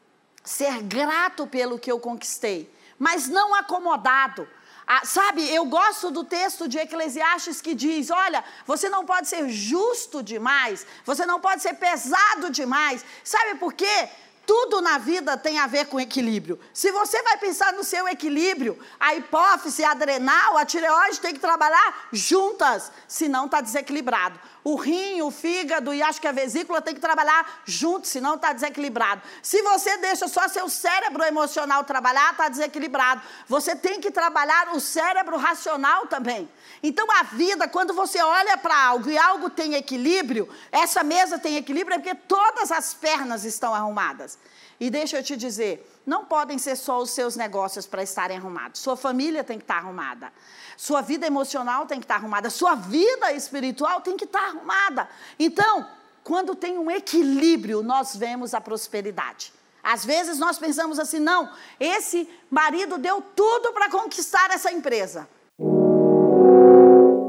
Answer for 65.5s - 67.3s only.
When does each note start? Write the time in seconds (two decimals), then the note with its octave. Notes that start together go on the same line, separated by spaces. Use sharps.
65.61 D#3 G3 G#3 A#3 F#4 G#4
66.27 G3 C4 F#4 G#4 B4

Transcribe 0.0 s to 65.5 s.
ser grato pelo que eu conquistei, mas não acomodado ah, sabe, eu gosto do texto de Eclesiastes que diz: olha, você não pode ser justo demais, você não pode ser pesado demais. Sabe por quê? Tudo na vida tem a ver com equilíbrio. Se você vai pensar no seu equilíbrio, a hipófise, a adrenal, a tireoide tem que trabalhar juntas, senão está desequilibrado. O rim, o fígado e acho que a vesícula tem que trabalhar juntos, senão está desequilibrado. Se você deixa só seu cérebro emocional trabalhar, está desequilibrado. Você tem que trabalhar o cérebro racional também. Então a vida, quando você olha para algo e algo tem equilíbrio, essa mesa tem equilíbrio é porque todas as pernas estão arrumadas. E deixa eu te dizer, não podem ser só os seus negócios para estarem arrumados. Sua família tem que estar arrumada. Sua vida emocional tem que estar arrumada. Sua vida espiritual tem que estar arrumada. Então, quando tem um equilíbrio, nós vemos a prosperidade. Às vezes nós pensamos assim: não, esse marido deu tudo para conquistar essa empresa.